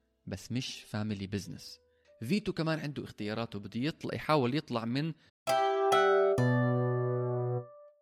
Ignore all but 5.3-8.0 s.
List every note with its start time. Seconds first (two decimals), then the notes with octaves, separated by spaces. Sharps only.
5.47 E4 G4
5.92 G3 E5 F#5
6.38 B2 D5